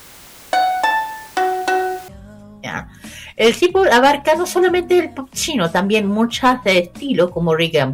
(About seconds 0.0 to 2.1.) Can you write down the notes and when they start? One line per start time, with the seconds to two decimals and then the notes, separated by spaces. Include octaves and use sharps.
0.53 F#5
0.83 A5
1.37 F#4
1.68 F#4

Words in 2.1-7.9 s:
¿Ya? El tipo abarca no solamente el pop chino, también muchos de estilos como rhythm and